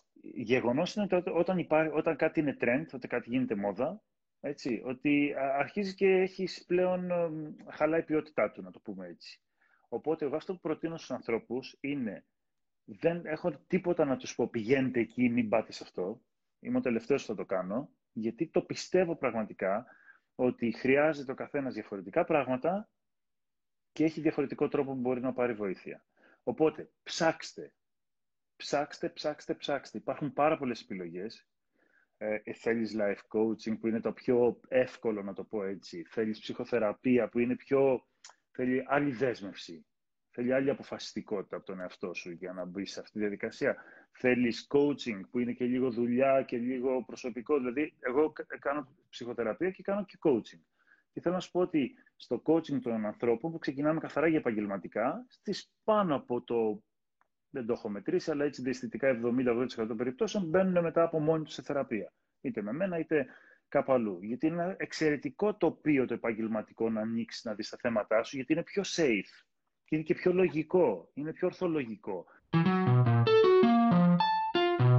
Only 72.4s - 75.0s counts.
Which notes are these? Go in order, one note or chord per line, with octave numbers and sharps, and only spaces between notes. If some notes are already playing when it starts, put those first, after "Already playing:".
E3
F#3
B2
A#2
A4
F#4
A#3
F3
A5
F4
B2